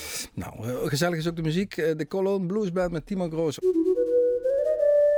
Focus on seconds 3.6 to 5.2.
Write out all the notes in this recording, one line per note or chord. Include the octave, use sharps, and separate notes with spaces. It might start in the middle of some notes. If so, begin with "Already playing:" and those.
F#4
E4
F#4
B4
B4
C5
C#5
D5
D#5
D5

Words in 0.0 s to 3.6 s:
Nou, eh, gezellig is ook de muziek. Eh, De Cologne Blues Band met Timo Groos.